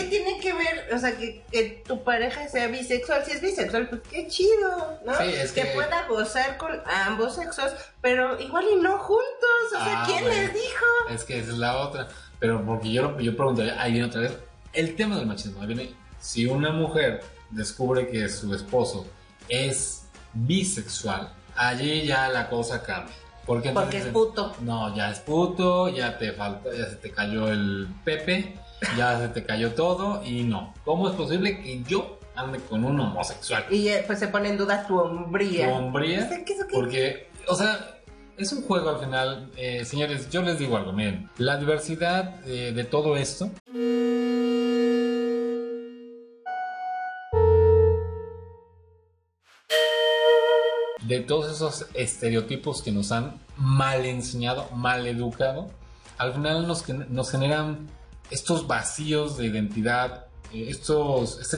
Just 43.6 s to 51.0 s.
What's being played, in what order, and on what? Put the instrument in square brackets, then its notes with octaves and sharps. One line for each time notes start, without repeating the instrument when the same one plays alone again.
[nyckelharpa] B3 A#4
[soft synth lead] F#5
[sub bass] F2 [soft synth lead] A4 [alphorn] A#4
[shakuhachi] A#4 [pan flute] D#5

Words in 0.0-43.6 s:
tiene que ver? O sea, que, que tu pareja sea bisexual. Si es bisexual, pues qué chido, ¿no? Sí, es que- pueda gozar con ambos sexos, pero igual y no juntos. O sea, Ah, ¿quién bueno. les dijo? Es que esa es la otra. Pero porque yo, yo preguntaría, ahí viene otra vez, el tema del machismo. Ahí viene, si una mujer descubre que su esposo es bisexual, allí ya la cosa cambia. Porque, Porque entonces es puto. No, ya es puto, ya te falta, ya se te cayó el Pepe, ya se te cayó todo y no. ¿Cómo es posible que yo ande con un homosexual? Y eh, pues se pone en duda tu hombría. tu hombría. ¿qué eso que- Porque, o sea, es un juego al final. eh, señores, yo les digo algo, miren. La diversidad eh, de todo esto,